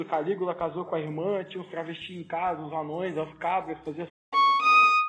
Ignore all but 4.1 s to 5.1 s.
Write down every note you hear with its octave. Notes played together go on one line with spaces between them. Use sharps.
C#6
D#6